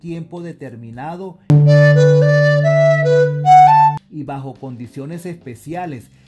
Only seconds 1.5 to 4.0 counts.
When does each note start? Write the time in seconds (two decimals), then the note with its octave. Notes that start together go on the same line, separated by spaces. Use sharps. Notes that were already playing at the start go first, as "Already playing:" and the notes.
Already playing: D3
1.66 D5
1.95 B4
2.22 D5
2.63 E5
3.04 B4
3.45 F#5
3.67 A5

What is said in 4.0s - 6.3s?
y bajo condiciones especiales